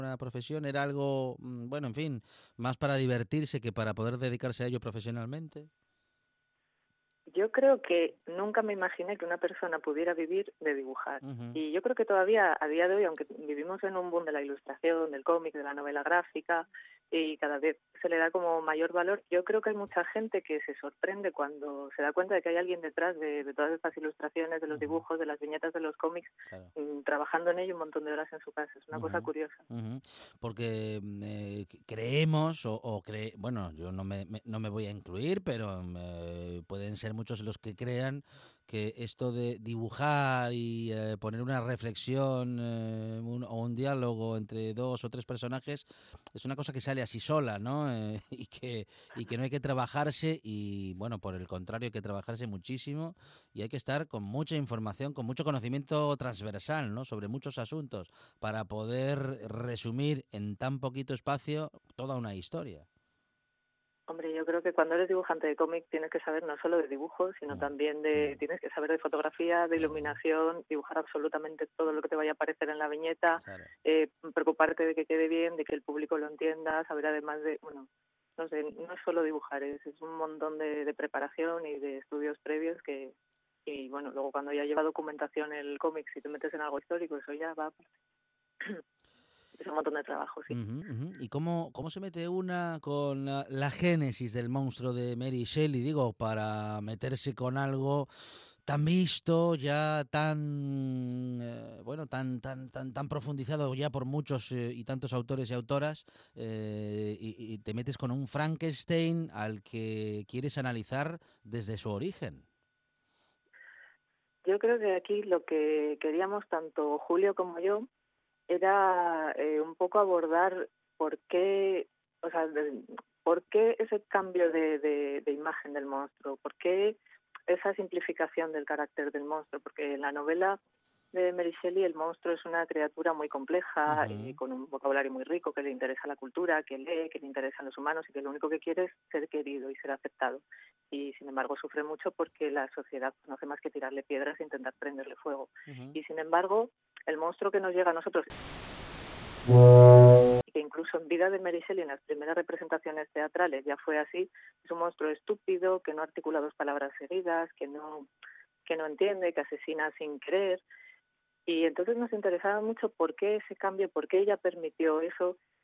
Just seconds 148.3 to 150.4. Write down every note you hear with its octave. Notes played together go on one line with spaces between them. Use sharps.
B2